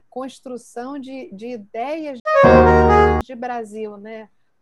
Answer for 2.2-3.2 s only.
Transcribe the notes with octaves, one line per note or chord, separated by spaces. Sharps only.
D#5
C#5
D#2 D#3 A#3 D#4 F#4 C5
A#4
G#4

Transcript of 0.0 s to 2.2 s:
construção de, de ideias